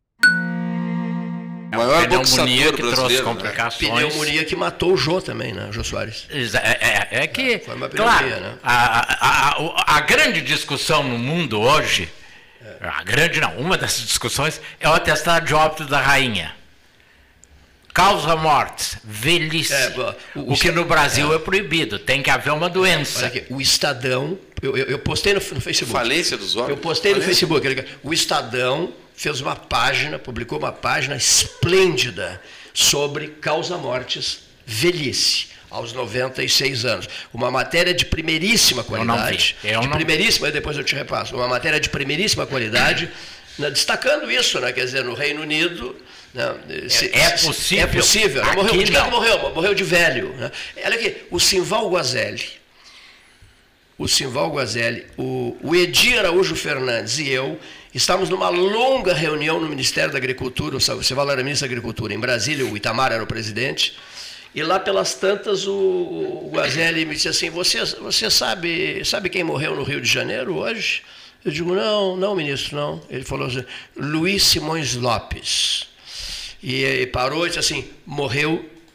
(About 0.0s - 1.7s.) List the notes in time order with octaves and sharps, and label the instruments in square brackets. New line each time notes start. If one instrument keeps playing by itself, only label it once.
[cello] F3 A#3 [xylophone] F#6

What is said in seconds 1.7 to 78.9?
é. Uma pneumonia que trouxe né? complicações. Né? Pneumonia que matou o Jô também, né, Jô Soares? É, é, é que. Foi uma pneumonia, claro, né? A, a, a, a grande discussão no mundo hoje, a grande não, uma dessas discussões é o atestado de óbito da rainha. Causa mortes, velhice. É, o, o, que no Brasil é. é. proibido, tem que haver uma doença. Aqui, o Estadão, eu, eu, eu postei no, no, Facebook. Falência dos órgãos. Eu postei Falência. no Facebook. O Estadão fez uma página, publicou uma página esplêndida sobre causa mortes, velhice aos 96 anos. Uma matéria de primeiríssima qualidade. Eu não vi. Eu de primeiríssima, depois eu te repasso. Uma matéria de primeiríssima qualidade, né, destacando isso, né, quer dizer, no Reino Unido não, se, é, é, possível. É possível. Aqui morreu, de não. morreu, morreu de velho. Né? Olha aqui, o Simval Guazelli. O Simval Guazelli, o, o Edir Araújo Fernandes e eu estávamos numa longa reunião no Ministério da Agricultura, o Simval era ministro da Agricultura, em Brasília, o Itamar era o presidente, e lá pelas tantas o, o Guazelli me disse assim, você, você sabe, sabe quem morreu no Rio de Janeiro hoje? Eu digo, não, não, ministro, não. Ele falou assim, Luiz Simões Lopes. E, e parou e disse assim: morreu